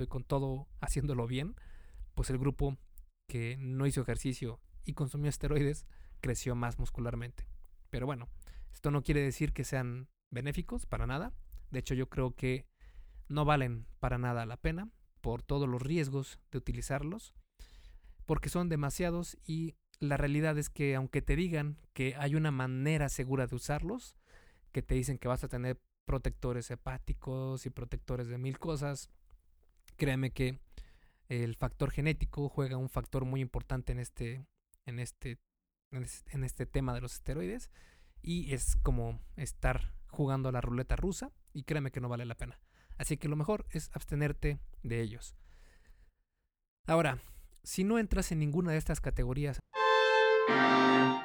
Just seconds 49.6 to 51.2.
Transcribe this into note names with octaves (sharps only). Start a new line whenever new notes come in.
A4 C5 A5
C3 D#4 G4 F5 A#5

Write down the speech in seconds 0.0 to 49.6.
y con todo haciéndolo bien, pues el grupo que no hizo ejercicio y consumió esteroides creció más muscularmente. Pero bueno, esto no quiere decir que sean benéficos para nada. De hecho, yo creo que no valen para nada la pena por todos los riesgos de utilizarlos porque son demasiados y la realidad es que aunque te digan que hay una manera segura de usarlos, que te dicen que vas a tener protectores hepáticos y protectores de mil cosas, créeme que el factor genético juega un factor muy importante en este, en este, en este tema de los esteroides y es como estar jugando a la ruleta rusa y créeme que no vale la pena. Así que lo mejor es abstenerte de ellos. Ahora, si no entras en ninguna de estas categorías